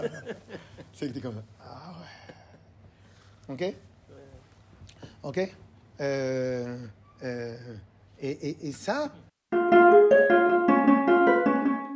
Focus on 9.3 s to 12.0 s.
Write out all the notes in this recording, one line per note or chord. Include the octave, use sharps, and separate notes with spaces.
F4
F4
G#4
C#5
F4
F4
C#4
C#4
F4
B4
C#4
C#4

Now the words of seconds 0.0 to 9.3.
c'est que t'es comme ça. Ah ouais. Ok? Ok? Euh, euh, et, et, et ça,